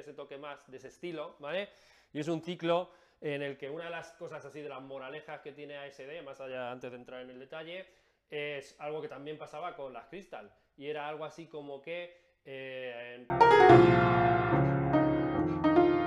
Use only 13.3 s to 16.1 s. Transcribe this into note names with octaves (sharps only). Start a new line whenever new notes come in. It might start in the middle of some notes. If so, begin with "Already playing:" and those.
Already playing: C#2 C3 F3
A#4
G#4
F#4
C2 A#2 F3 F4
C#2 C#3 F3
D#4
F2 D#3
D#4
F4